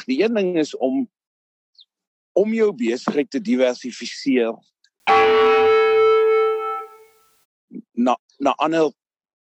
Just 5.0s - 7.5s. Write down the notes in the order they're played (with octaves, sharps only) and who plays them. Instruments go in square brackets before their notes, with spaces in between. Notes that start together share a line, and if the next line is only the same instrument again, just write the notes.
[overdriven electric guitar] A4 G5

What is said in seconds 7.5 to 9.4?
na na ander